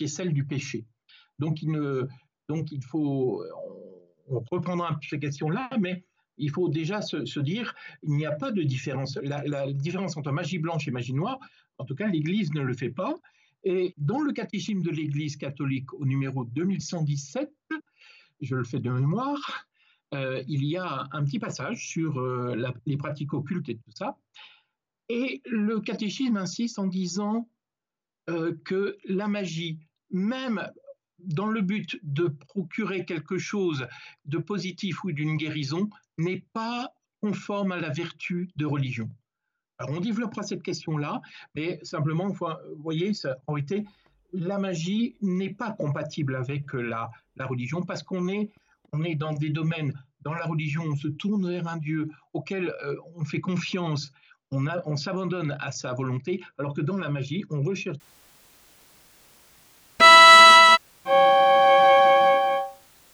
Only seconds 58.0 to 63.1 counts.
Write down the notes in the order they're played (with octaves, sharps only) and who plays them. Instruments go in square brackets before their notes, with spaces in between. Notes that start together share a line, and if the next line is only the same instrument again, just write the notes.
[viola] E5 B5
[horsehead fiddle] C#5 G5